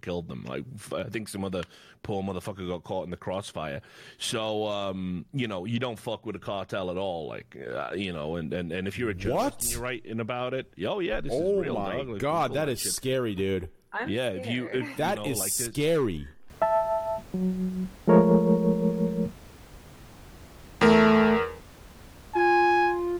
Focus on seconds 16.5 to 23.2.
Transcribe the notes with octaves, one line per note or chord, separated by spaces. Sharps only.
E5 A5
F#3
F3 G#3 A3 A#4 C#5
E2 A3 A#4
F4 G#5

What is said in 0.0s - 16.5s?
killed them. Like f- I think some other poor motherfucker got caught in the crossfire. So um, you know you don't fuck with a cartel at all, like uh, you know, and, and and if you're a journalist you're writing about it, oh yeah, this Oh is real. my dog. God, people that like is shit. scary, dude. I'm Yeah, if you scared. if, That you know, is like this- scary.